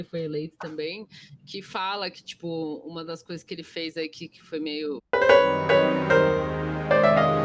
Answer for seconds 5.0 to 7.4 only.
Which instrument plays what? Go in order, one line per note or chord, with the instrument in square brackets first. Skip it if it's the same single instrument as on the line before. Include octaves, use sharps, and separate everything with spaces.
[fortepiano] B4
C5
[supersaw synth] F#2 D#3 G3 C4 D#4 [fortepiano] B4 C#5
[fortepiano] B4 C#5
[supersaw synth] D#2 D#3 G#3 [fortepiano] A#4 C5
[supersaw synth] F2 C3 D#3 G#3 C#4 [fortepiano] C5 D5
[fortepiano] D5 E5
D#5 F5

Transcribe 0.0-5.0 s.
foi eleito também, que fala que, tipo, uma das coisas que ele fez aí que, que foi meio,